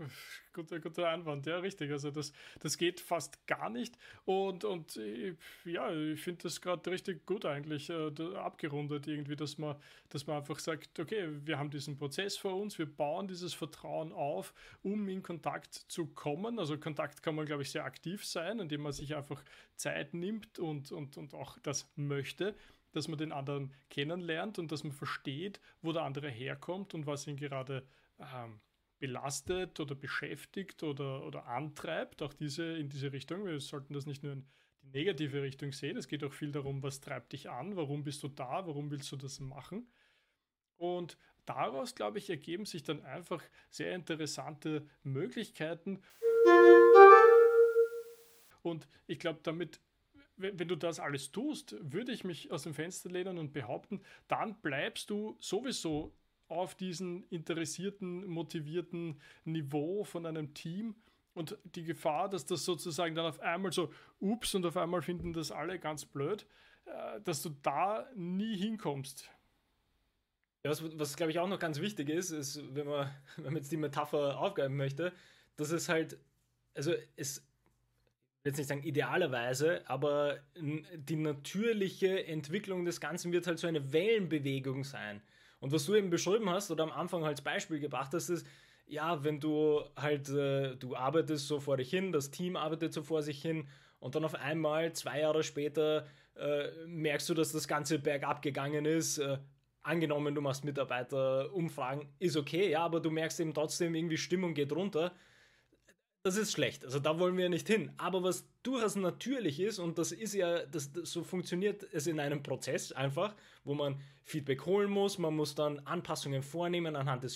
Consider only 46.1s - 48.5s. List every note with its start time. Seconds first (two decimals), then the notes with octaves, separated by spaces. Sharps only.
46.23 A#4
46.44 F4 A#4
46.60 F4
46.92 G4
47.08 A4 A#4